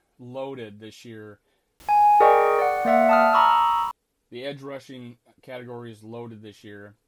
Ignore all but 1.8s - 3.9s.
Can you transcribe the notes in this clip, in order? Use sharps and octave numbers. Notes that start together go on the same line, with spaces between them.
G#5
G#4 A#4 D5 D#5 G5 C#6
D5 F#5
A#3 D5 E5 F#5
A5 D#6 F6
A#5 B5 C#6 D#6 E6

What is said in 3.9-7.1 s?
The edge rushing category is loaded this year.